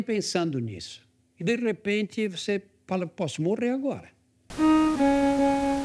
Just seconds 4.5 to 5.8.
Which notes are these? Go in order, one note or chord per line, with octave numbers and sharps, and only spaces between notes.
D#4
C#4
C#4